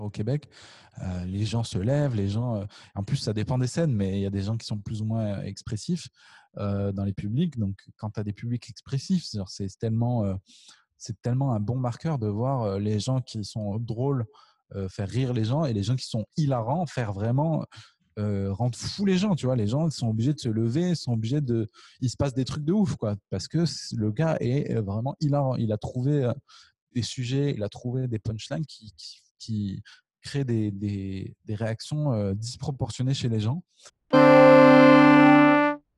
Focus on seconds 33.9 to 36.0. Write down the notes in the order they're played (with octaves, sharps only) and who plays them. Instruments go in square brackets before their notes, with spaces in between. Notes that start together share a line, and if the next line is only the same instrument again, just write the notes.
[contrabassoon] D3 [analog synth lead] C4 [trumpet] D4 [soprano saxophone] C5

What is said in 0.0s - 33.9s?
au Québec. Euh, les gens se lèvent, les gens. Euh, en plus, ça dépend des scènes, mais il y a des gens qui sont plus ou moins expressifs euh, dans les publics. Donc, quand tu as des publics expressifs, c'est tellement, euh, c'est tellement un bon marqueur de voir les gens qui sont drôles faire rire les gens et les gens qui sont hilarants faire vraiment euh, rendre fou les gens, tu vois. Les gens sont obligés de se lever, sont obligés de. Il se passe des trucs de ouf, quoi, parce que le gars est euh, vraiment hilarant. Il a trouvé euh, des sujets, il a trouvé des punchlines qui, qui, qui créent des, des, des réactions euh, disproportionnées chez les gens.